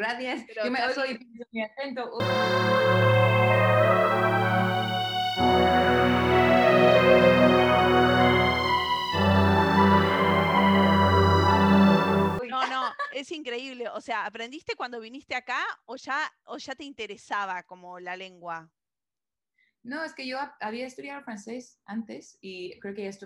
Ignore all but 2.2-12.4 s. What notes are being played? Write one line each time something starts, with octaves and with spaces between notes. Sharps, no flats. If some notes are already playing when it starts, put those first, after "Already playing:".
Already playing: A2 F#3 C5
D#5
E5
G5
F#5
E2 B2 F#3
E5
D#5
C5
D#5
F#5
F#5
C6
B5
F#2 E3 G3 A5
A5
B5
C6
B5
B5
A5